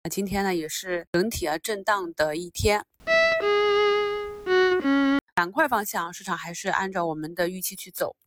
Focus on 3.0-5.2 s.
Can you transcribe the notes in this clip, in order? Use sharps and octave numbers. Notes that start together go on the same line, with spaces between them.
E5
G#4
F#4
C#4